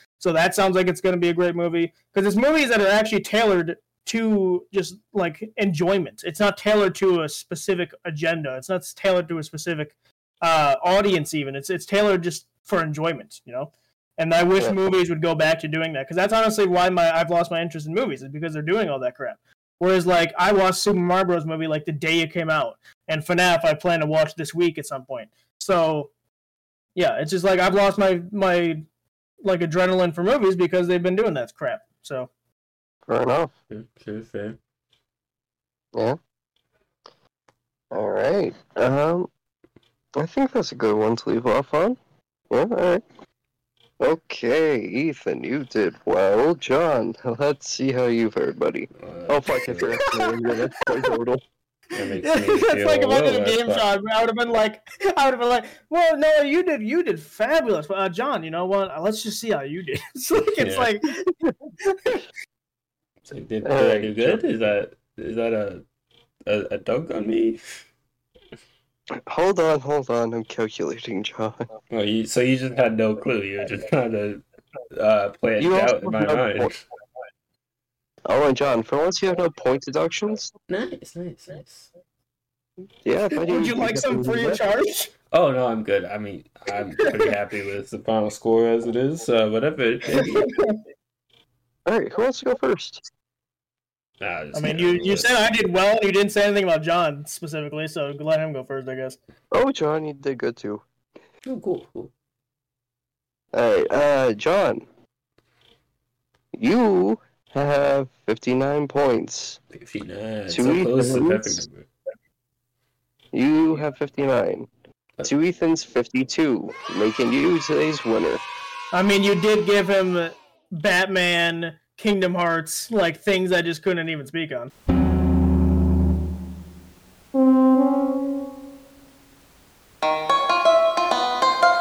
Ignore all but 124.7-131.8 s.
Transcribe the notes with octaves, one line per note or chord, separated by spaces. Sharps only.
D#2 F3 F#3 C4
C4
C#4
D#3
C#5
F4
E5
F4
B3
C5
F5